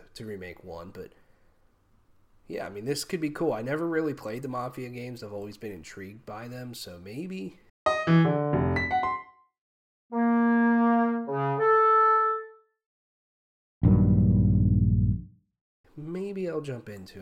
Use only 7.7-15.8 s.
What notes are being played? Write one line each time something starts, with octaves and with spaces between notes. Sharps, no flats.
D#5
E3
D3
F1
B6
F#5
C6
A#3
C#3
A4
A#1 G2 D#3 F#3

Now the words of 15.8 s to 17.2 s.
maybe I'll jump into